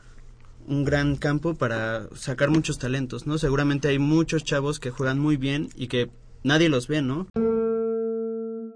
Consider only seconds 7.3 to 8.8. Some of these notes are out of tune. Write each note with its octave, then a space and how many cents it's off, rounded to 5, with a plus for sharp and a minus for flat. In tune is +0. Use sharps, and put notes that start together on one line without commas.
A3 +40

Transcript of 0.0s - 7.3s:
un gran campo para sacar muchos talentos, ¿no? Seguramente hay muchos chavos que juegan muy bien y que nadie los ve, ¿no?